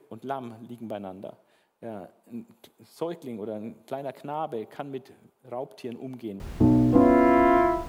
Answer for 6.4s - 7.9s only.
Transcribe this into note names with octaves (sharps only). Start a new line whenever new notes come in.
B1
B3 C#4 E4 F4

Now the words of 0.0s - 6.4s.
und Lamm liegen beieinander. Ja, ein Säugling oder ein kleiner Knabe kann mit Raubtieren umgehen,